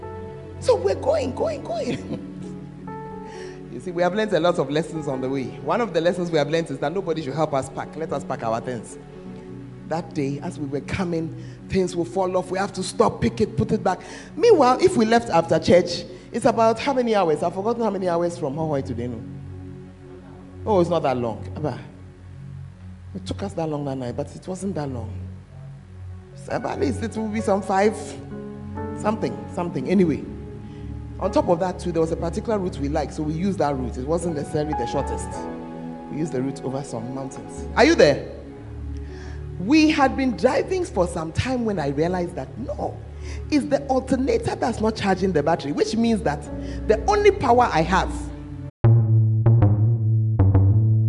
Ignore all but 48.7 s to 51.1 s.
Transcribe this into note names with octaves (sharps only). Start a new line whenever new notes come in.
A#2
A2
A#2
G#2
A2
A#2
A2
G2
G2
A2